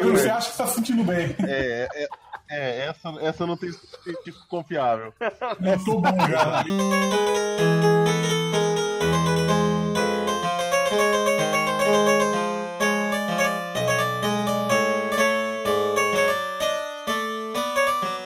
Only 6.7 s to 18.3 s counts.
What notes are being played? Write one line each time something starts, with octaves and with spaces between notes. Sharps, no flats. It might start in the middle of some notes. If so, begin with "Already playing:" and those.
Already playing: G3
C5
C#5
C5
G#3 B4
B4
A#4
E3 G#4
G#4
B3 A4
A#4
A4
G#3 A#4
A#4
E2 B4
C5
B4
B4
G#3 C5
F2 B4
C5
F3
C5
C#5
C5
G#3
C#5
C5
C#5
D#3 C5
C#5
C5
C#5
G#3
C5
C#5
C5
F3
G#3 C#5
D5
F3
C#5
D5
B1 D#5
C#5
D5
G#3 D#5
D5
A2 C#5
D5
A3 C#5
G#2 D5
C#5
F#3 C#5
D5
D4 D#5
A3 D5
B3 D5
C#5
D5
F#3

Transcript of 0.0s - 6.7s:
Quando você acha que tá se sentindo bem. é, é, é, essa, essa não tem científico confiável. Eu tô bom já.